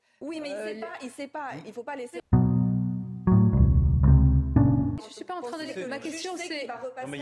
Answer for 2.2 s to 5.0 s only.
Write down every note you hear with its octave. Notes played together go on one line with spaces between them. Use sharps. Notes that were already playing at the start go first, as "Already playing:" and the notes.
B2 F#3
A2 F#3
D#1 C2
C#2 C3
F#1 A#2 C#4 D4